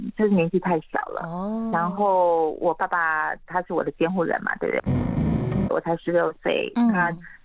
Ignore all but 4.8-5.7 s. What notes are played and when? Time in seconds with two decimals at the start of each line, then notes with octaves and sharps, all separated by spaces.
4.86 F#1 F#2 C3 B3
5.02 A1
5.16 G#1 D2 E3
5.34 B2
5.53 E1 G3